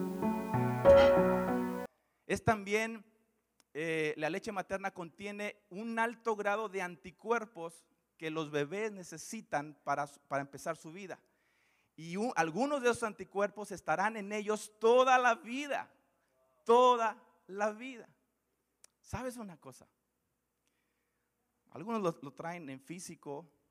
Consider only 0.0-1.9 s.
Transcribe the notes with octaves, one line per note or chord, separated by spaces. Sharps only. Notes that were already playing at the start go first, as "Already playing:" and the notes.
Already playing: C#2 F#3
A3
B2
B1 C#5
F#3
B3